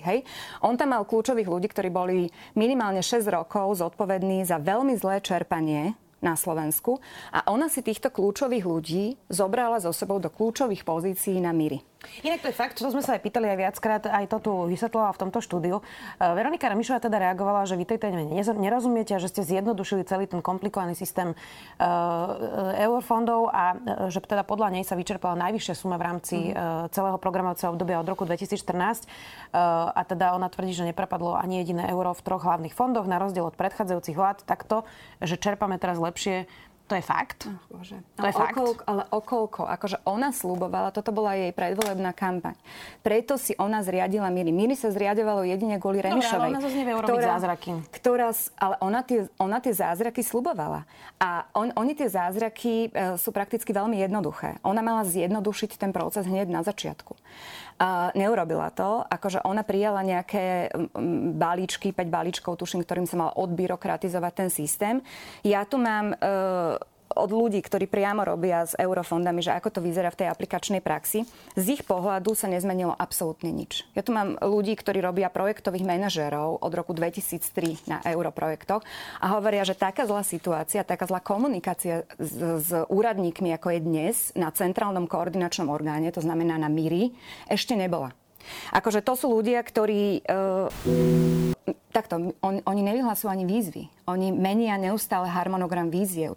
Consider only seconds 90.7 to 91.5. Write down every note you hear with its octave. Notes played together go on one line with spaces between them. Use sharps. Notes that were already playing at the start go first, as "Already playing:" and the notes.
E3 B3 F#4 B4